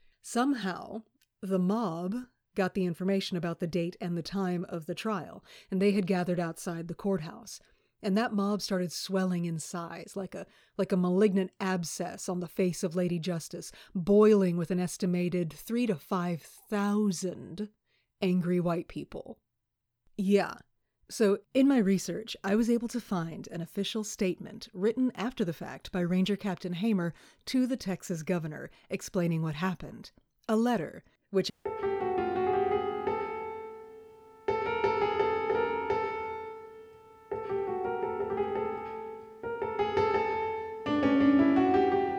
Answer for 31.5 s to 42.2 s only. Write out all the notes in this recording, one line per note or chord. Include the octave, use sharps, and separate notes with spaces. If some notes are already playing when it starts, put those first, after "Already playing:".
A4
G4
F#4
F4
F#4
G#4
G4
G#4
A4
A4
A#4
A4
G#4
A4
A4
A#4
A4
A4
G4
F#4
A#4
A4
A4
G4
G#4
A4
A#4
A4
G#4
A4
A4
D4
C#4
D4
E4
F#4
G4
G4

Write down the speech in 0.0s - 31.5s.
Somehow, the mob got the information about the date and the time of the trial, and they had gathered outside the courthouse and that mob started swelling in size like a like a malignant abscess on the face of Lady Justice, boiling with an estimated 3 to 5,000 angry white people. Yeah. So, in my research, I was able to find an official statement written after the fact by Ranger Captain Hamer to the Texas governor explaining what happened. A letter, which